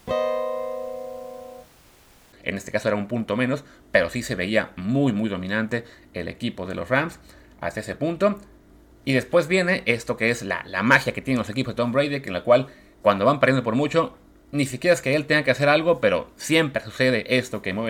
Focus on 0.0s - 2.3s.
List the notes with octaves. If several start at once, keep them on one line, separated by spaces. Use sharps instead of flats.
B3 C5 D#5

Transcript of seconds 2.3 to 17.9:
En este caso era un punto menos, pero sí se veía muy, muy dominante el equipo de los Rams hasta ese punto. Y después viene esto que es la, la magia que tienen los equipos de Tom Brady, en la cual cuando van perdiendo por mucho, ni siquiera es que él tenga que hacer algo, pero siempre sucede esto que mueve